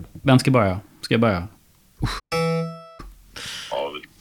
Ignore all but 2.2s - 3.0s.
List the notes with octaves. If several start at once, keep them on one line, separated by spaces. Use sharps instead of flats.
E3 E5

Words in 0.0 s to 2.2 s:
Vem ska börja? Ska jag börja?